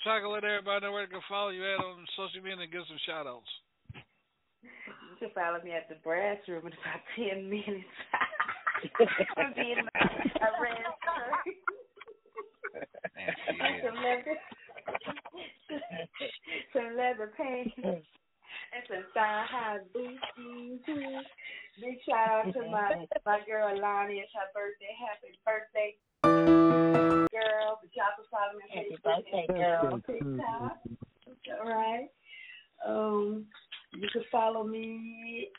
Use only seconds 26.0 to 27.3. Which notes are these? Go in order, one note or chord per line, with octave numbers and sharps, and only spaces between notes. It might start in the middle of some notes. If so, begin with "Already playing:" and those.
E3 D5 D6
E4
E3
E3 E5 E6
E6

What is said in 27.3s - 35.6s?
girl! But y'all can follow me on Happy Facebook birthday, girl. TikTok. All right. Um, you can follow me